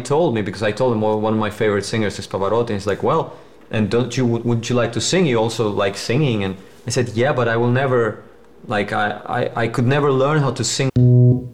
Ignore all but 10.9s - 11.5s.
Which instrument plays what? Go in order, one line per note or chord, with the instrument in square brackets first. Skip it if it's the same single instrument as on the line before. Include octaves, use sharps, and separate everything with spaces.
[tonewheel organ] B2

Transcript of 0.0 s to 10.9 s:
told me because I told him well, one of my favorite singers is Pavarotti. And he's like, well, and don't you wouldn't you like to sing? You also like singing? And I said, yeah, but I will never, like I, I, I could never learn how to sing